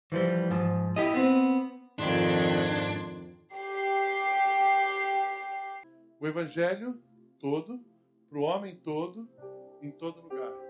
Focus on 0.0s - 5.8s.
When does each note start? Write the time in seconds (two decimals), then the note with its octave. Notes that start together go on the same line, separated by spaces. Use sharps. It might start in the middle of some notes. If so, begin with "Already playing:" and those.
0.12 E3 F3 G3
0.51 G#2 F3
0.96 E4 G4 D#5
1.14 B3 C4
1.99 F2 G#2 D#3 D4 C6 G#6
3.55 G4 C7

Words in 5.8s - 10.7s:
O evangelho todo, para o homem todo, em todo lugar.